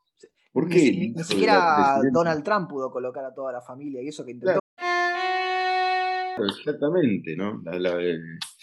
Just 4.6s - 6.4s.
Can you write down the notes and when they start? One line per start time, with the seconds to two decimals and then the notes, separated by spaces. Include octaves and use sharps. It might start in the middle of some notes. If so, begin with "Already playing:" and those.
4.80 F4
5.17 F#4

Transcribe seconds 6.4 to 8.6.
Claro, exactamente, ¿no? Eh,